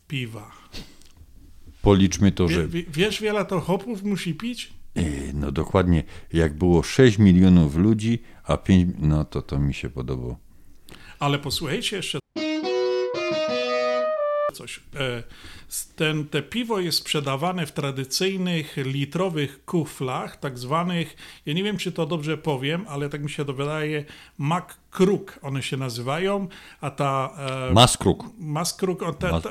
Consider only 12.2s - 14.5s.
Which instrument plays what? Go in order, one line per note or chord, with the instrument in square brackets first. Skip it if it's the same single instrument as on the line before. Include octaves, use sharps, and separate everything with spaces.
[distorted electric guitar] D#4
[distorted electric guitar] F#4 [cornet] B4
[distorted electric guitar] F4 [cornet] D#5
[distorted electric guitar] D#4
B3
[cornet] D#5
D5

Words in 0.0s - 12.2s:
piwa. Policzmy to, że wie, wiesz, wiele to hopów musi pić? E, No dokładnie, jak było 6 milionów ludzi, a 5, no to to mi się podobało. Ale posłuchajcie jeszcze